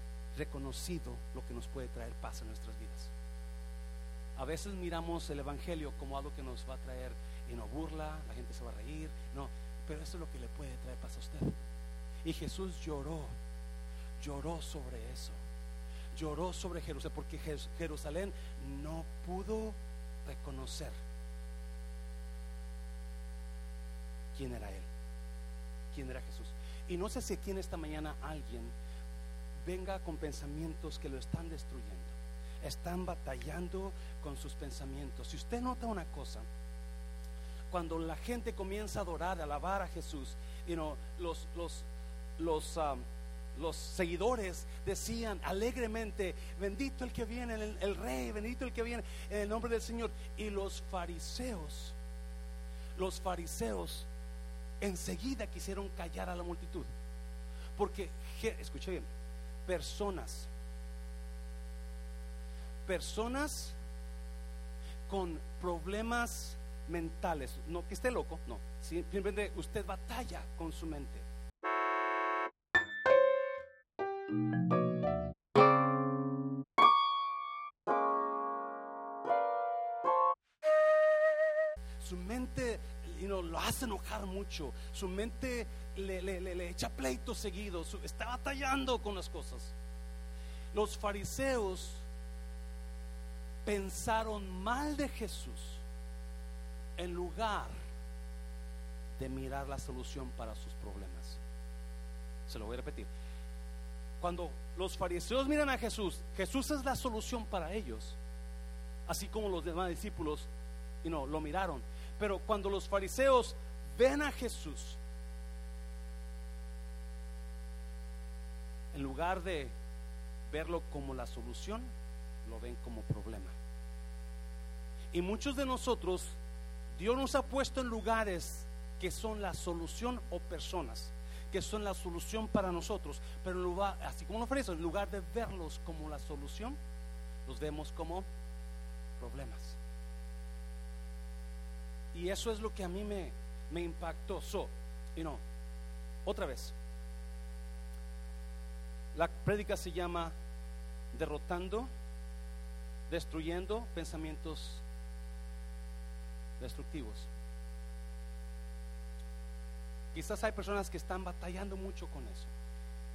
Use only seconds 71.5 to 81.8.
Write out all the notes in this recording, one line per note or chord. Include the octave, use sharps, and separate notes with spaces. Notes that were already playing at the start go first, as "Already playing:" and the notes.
E4 F#4 A4 C5 C#5
A6
C5 C#5
G4
B2 A3 D#4
C3 F3
A#3 F#4 B4 C#5 D#5 D6
D2 D5 E5 F#5
C#3 C4 D5
C#6 D6
G#3 A#3 C#4 D6
A#4 B4 D5 F5
C5 C#5 A5
D#5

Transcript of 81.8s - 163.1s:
Su mente lo hace enojar mucho, su mente le, le, echa pleito seguido, está batallando con las cosas. Los fariseos pensaron mal de Jesús en lugar de mirar la solución para sus problemas. Se lo voy a repetir. Cuando los fariseos miran a Jesús, Jesús es la solución para ellos, así como los demás discípulos y no lo miraron. Pero cuando los fariseos ven a Jesús, en lugar de verlo como la solución, lo ven como problema. Y muchos de nosotros, Dios nos ha puesto en lugares que son la solución o personas que son la solución para nosotros, pero en lugar, así como los fariseos, en lugar de verlos como la solución, los vemos como problemas. Y eso es lo que a mí me, me impactó. So, you know, otra vez, la prédica se llama derrotando, destruyendo pensamientos destructivos. Quizás hay personas que están batallando mucho con eso.